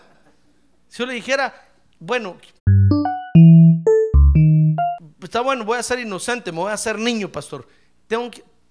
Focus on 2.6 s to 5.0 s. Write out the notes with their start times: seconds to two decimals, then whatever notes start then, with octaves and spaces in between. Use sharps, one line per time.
2.67 G2
2.91 D4
3.05 F#5
3.35 E3
3.87 A4
4.14 C#2
4.35 D#3
4.78 F5